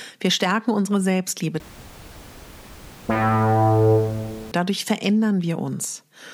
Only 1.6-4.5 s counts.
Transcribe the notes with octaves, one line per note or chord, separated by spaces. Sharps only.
A2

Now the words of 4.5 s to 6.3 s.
Dadurch verändern wir uns.